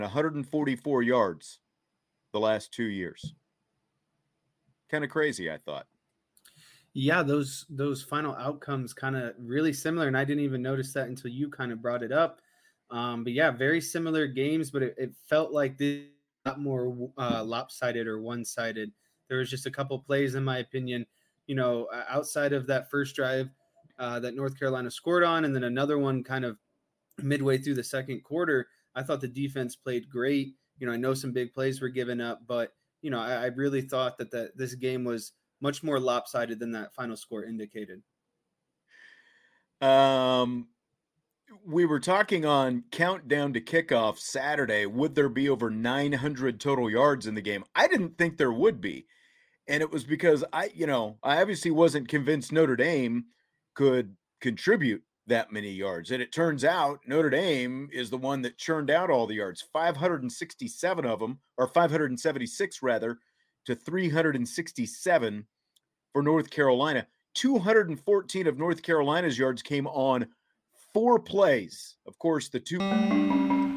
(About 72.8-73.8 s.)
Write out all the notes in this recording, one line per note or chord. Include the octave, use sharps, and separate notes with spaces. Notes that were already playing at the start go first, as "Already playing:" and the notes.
Already playing: G3
A3
D4
C#4
C#4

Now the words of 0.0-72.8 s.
144 yards the last two years. Kind of crazy, I thought. Yeah, those those final outcomes kind of really similar, and I didn't even notice that until you kind of brought it up. Um, but yeah, very similar games, but it, it felt like this a lot more uh, lopsided or one sided. There was just a couple plays, in my opinion, you know, outside of that first drive uh, that North Carolina scored on, and then another one kind of midway through the second quarter, I thought the defense played great. You know, I know some big plays were given up, but you know, I, I really thought that that this game was much more lopsided than that final score indicated. Um, we were talking on countdown to kickoff Saturday. Would there be over 900 total yards in the game? I didn't think there would be. And it was because I, you know, I obviously wasn't convinced Notre Dame could contribute that many yards. And it turns out Notre Dame is the one that churned out all the yards 567 of them, or 576 rather, to 367 for North Carolina. 214 of North Carolina's yards came on four plays. Of course, the two